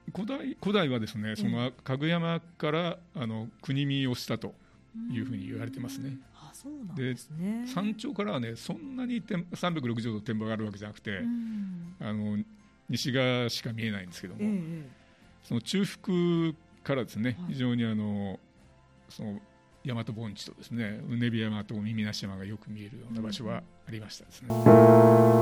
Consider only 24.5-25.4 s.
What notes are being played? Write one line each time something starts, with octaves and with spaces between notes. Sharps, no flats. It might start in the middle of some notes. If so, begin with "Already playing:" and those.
Already playing: A#2 A3 A#4
A#2 A3 E4 A#4